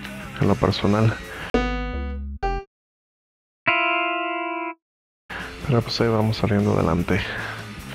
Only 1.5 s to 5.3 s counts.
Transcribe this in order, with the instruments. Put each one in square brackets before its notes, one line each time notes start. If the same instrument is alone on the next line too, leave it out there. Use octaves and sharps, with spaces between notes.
[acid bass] G#1 [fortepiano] B3
[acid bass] C#2
[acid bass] F1 [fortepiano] G4
[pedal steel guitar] E4 F4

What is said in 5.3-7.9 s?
pero pues ahí vamos saliendo adelante.